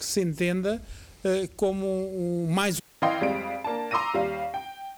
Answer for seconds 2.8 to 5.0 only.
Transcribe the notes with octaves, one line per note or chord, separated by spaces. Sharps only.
E3 D5 D#5 F5 G5 C6
F2 G3 G#3 F5 D7
A#3 D4 A5
A#5 C6 D6 E6 A#6 D#7
D#2 G3 F5
G5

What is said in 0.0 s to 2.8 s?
se entenda como mais